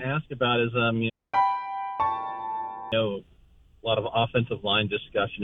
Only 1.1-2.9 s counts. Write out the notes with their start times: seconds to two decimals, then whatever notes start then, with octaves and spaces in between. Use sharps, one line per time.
1.34 G5 B5
2.00 A5 C#6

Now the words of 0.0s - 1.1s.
to ask about is, um, you